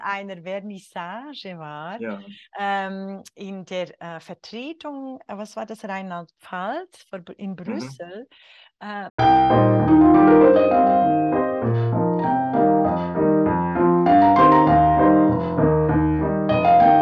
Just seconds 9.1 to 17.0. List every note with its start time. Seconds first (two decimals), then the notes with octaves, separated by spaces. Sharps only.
9.18 C2 G5
9.50 A#2 G3 D#4 C5
9.79 D#2
9.88 D#4
10.01 F4
10.10 D#3 G3 G4
10.27 A#4
10.40 G2 C5
10.56 D#5
10.71 G3 C4 F5
10.87 F5
11.02 D#3
11.31 C4 G4 C5 D#5
11.62 A#2
11.92 F3 D#4 A#4
12.19 A#5
12.23 C3 G5
12.53 D#3 G3 A#3 D#4 F5
12.84 F2 D#5
13.15 D#3 G3 D#4 A#4
13.46 F2
13.75 F3 C4 F4
14.06 G2 F5
14.22 A#5
14.36 D#3 C4 G4 C5 C6
14.52 A#5
14.67 D#2 F5
14.97 D#3 G3 D#4 C5
15.28 F1
15.58 D#2 D#3 A#3 D#4
15.89 D#2
16.19 D#3 G3 D#4
16.49 F1 D#5
16.65 F5
16.80 D#3 A#3 G5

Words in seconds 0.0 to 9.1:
einer Vernissage war, ja. ähm, in der äh, Vertretung, äh, was war das, Rheinland-Pfalz in mhm. Brüssel, mhm. äh,